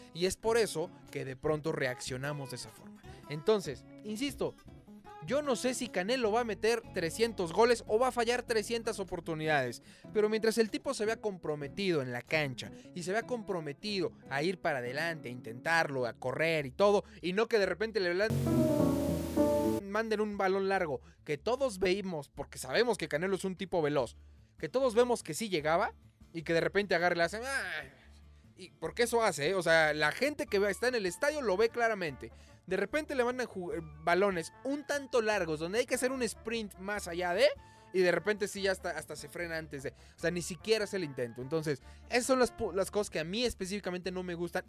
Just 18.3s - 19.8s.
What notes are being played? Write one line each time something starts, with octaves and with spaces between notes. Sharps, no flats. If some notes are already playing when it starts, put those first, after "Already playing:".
Already playing: F#1
B2 E4
D#4
D4
E2 C#4
E2
A2 D4
A2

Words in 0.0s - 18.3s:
y es por eso que de pronto reaccionamos de esa forma. Entonces, insisto, yo no sé si Canelo va a meter 300 goles o va a fallar 300 oportunidades. Pero mientras el tipo se vea comprometido en la cancha y se vea comprometido a ir para adelante, a intentarlo, a correr y todo, y no que de repente le